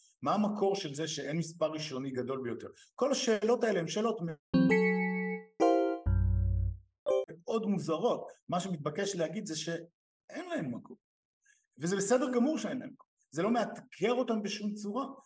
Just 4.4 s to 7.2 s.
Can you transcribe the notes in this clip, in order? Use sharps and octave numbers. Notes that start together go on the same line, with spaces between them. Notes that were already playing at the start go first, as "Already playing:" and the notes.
E3 F#3 C4
F#3 A4 G#5 B6 C#7
E4 G4 A#4 C5 F5
A#1 F#2
G4 C5 D5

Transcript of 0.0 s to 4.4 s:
מה המקור של זה שאין מספר ראשוני גדול ביותר? כל השאלות האלה הן שאלות